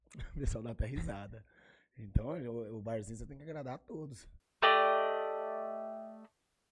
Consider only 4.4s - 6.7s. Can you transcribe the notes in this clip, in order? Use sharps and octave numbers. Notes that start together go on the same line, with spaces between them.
A3 G4 D5 D#5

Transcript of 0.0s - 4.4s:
O pessoal dá até risada. Então, o, o barzinho você tem que agradar a todos.